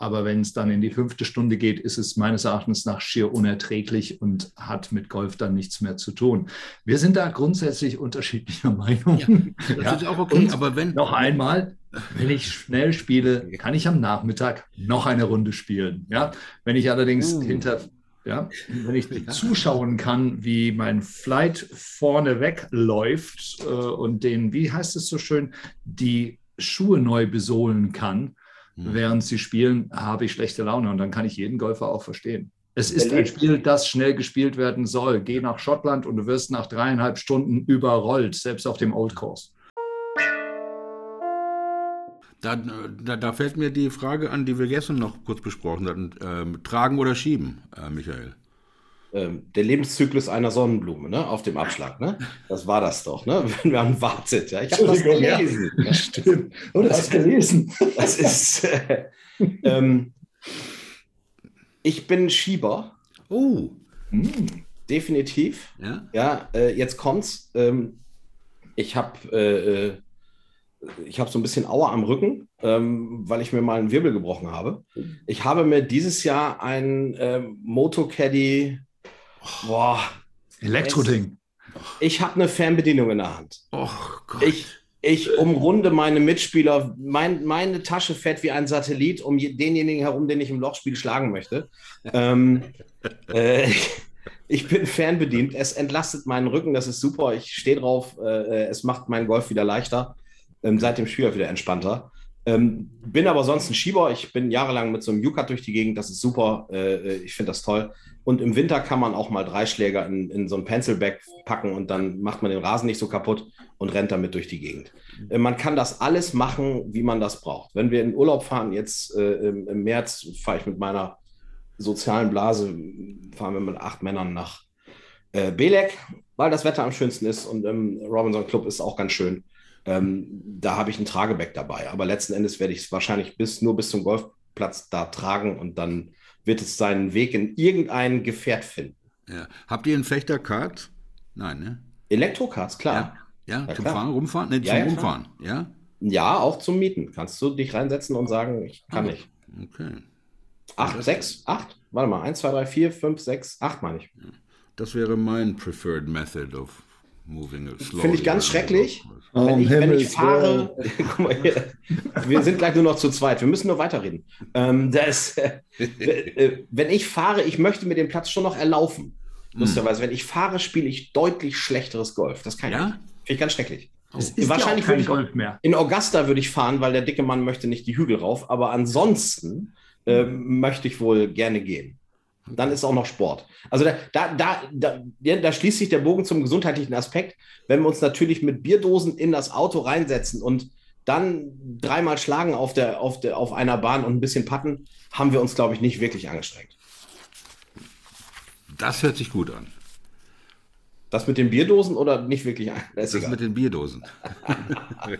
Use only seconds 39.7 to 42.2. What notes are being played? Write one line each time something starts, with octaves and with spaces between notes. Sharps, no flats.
A#4
A3 D4 D#5 E5
F4